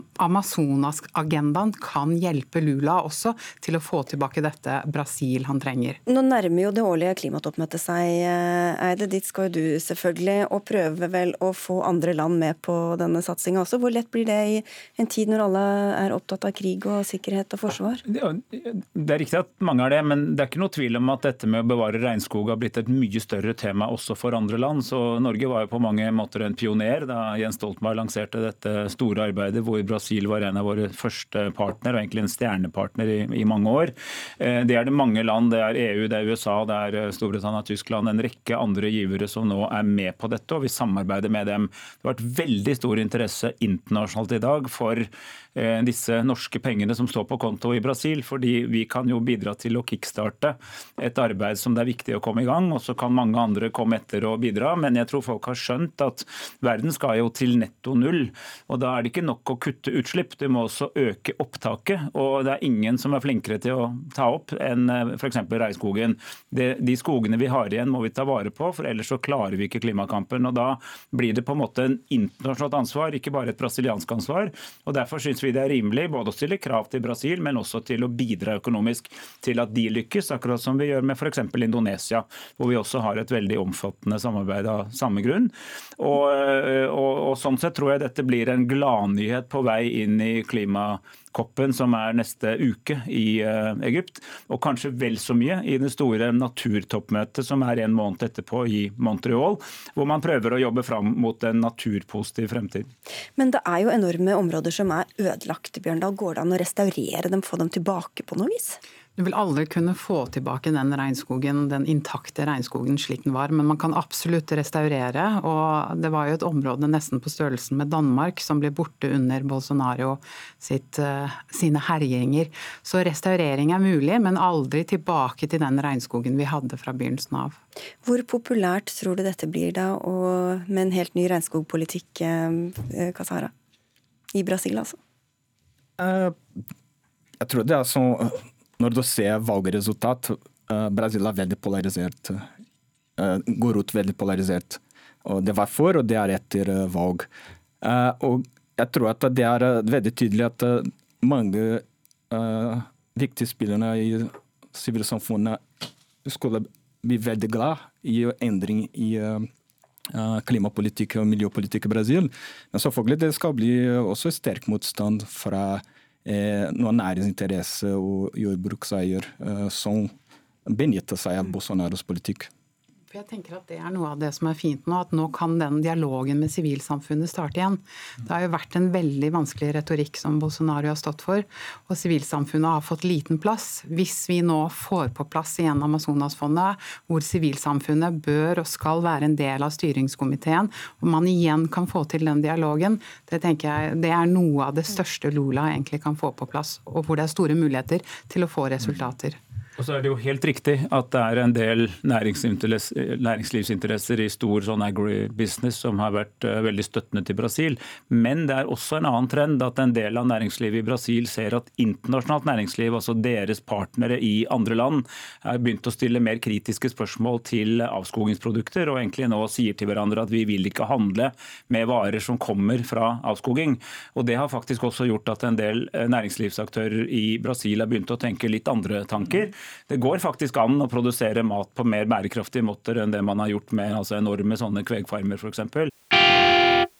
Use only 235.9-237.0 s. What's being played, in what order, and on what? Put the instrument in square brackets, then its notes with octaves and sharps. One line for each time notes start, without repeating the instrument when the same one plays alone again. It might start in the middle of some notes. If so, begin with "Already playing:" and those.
[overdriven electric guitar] F4 G4